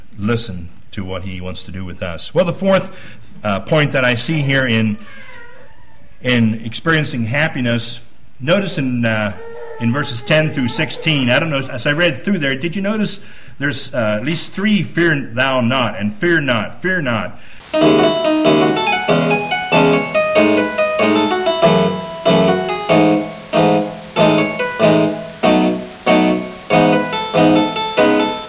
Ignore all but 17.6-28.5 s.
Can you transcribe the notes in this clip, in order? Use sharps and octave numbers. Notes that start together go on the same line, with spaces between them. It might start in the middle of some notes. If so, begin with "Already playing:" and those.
D#4
D#2 C#3 G#3 E4
F#4
E4
D#4
D#2 C#3 G#3 E4
F#4
A4
G#5
F#5
E2 C#3 G#3 C#4
G#5
F#5
E2 C#3 G#3 C#4 A5
C#5
D#5
A2 G#3 D#4 C#5
B4
D#5
A2 G#3 D#4 C#5
A4
F#4
E4
F#2 C#3 E3 A3 E4
F#2 C#3 E3 A3 E4
F#4
G#4
G#2 E3 A3 D#4 C#5
G#2 E3 A3 D#4
A2 E3 G#3 D#4 A4
C#5
B4
A2 E3 G#3 D#4
B2 F#3 A3 D#4
B2 F#3 A3 D#4 C#5
G#2 E3 B3 D#4 C#5
B4
A4
G#2 E3 B3 D#4
A4
A4
C#3 G#3 B3 D#4 B4
A4